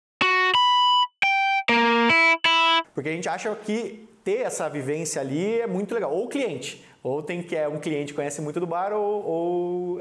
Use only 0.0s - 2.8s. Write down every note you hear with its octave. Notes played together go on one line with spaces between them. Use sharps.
F#4
B5
G5
A#3
E4
E4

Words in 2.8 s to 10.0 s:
Porque a gente acha que ter essa vivência ali é muito legal. Ou cliente, ou tem que é um cliente que conhece muito do bar ou, ou